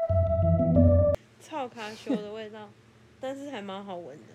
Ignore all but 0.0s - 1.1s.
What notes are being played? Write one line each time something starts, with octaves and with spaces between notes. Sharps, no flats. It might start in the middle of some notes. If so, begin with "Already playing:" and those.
Already playing: E5
F#2
F#2
E3
B3
F#2 D5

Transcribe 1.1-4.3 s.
臭卡修的味道，但是还蛮好闻